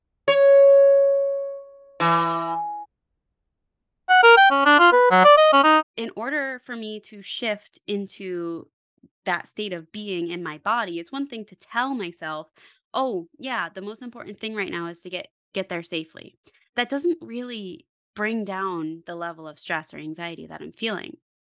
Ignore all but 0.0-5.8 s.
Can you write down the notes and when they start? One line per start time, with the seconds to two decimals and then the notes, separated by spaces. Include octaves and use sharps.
0.28 C#5
2.00 E3
4.10 F#5
4.23 A#4
4.37 G5
4.51 C#4
4.66 D4
4.79 F4
4.93 B4
5.11 F#3
5.24 D5
5.37 D#5
5.53 C#4
5.64 D#4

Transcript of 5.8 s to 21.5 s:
In order for me to shift into that state of being in my body, it's one thing to tell myself, "Oh, yeah, the most important thing right now is to get get there safely." That doesn't really bring down the level of stress or anxiety that I'm feeling.